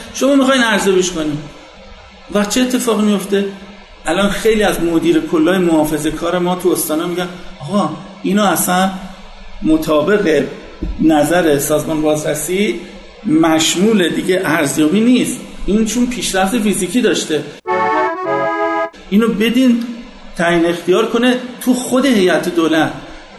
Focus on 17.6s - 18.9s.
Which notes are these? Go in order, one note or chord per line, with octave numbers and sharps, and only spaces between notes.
A2 F#3 F#4 A4
D#4
E4
F#4
C#3 F#3 E4 G#4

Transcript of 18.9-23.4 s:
اینو بدین تعیین اختیار کنه تو خود هیئت دولت